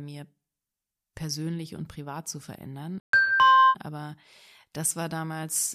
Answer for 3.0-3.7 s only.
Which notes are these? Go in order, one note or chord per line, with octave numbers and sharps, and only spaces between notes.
G6
C6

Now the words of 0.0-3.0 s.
mir persönlich und privat zu verändern.